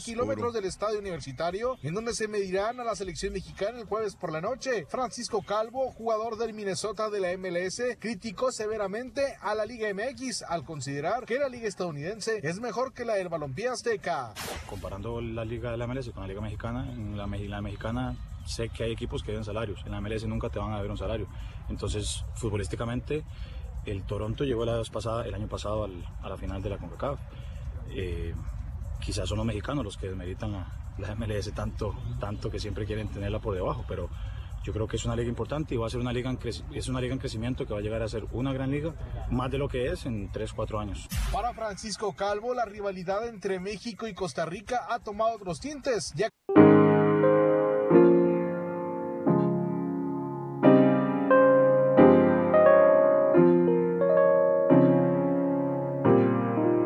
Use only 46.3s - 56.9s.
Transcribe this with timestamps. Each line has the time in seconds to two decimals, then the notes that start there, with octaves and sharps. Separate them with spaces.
46.49 G4
46.56 G#2 D#3 G#3 C#4 G#4
46.89 G#4
47.23 C5
47.90 F3 A#3 C#4 F4
49.26 C#3 F3 G#3
50.63 C#3 G3 C4 D#4
51.31 C5
51.97 G2 F3 G#3 C4 G4
52.54 D#5
52.66 C#5
53.34 F3 C4 F4
53.68 A#4
54.01 C#5
54.09 D#5
54.17 C#5
54.70 C#3 F3 C4 D#4
56.05 A#2 G3 C4
56.57 D#4
56.65 F4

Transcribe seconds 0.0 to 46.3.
kilómetros del estadio universitario, en donde se medirán a la selección mexicana el jueves por la noche. Francisco Calvo, jugador del Minnesota de la MLS, criticó severamente a la Liga MX al considerar que la Liga estadounidense es mejor que la del balompié azteca. comparando la liga de la MLS con la liga mexicana, en la, me- la mexicana sé que hay equipos que deben salarios, en la MLS nunca te van a ver un salario. Entonces, futbolísticamente, el Toronto llegó el año pasado al- a la final de la CONCACAF. Eh, quizás son los mexicanos los que desmeritan la, la MLS tanto, tanto que siempre quieren tenerla por debajo, pero Yo creo que es una liga importante y va a ser una liga en, es una liga en crecimiento que va a llegar a ser una gran liga, más de lo que es en 3, 4 años. Para Francisco Calvo, la rivalidad entre México y Costa Rica ha tomado otros tintes, ya